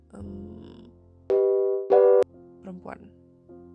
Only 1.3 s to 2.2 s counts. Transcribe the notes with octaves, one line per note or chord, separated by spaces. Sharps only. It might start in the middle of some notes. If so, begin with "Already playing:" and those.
Already playing: G4 B4 D#5
G4 B4 D5 F#5